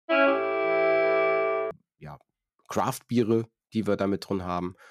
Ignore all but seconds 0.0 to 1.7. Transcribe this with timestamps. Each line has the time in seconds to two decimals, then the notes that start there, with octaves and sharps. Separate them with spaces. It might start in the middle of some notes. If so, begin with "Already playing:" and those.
0.10 C#4 E4
0.27 A2 E4 G4
0.60 E3
0.94 A2